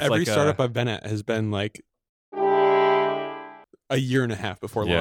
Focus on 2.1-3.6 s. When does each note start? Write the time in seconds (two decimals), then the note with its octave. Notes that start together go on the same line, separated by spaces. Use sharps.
2.35 D3 G#3 D4 E4 G4